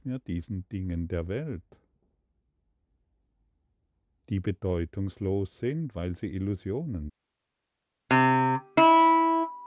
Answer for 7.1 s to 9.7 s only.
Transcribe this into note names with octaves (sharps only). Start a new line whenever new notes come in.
C3
E4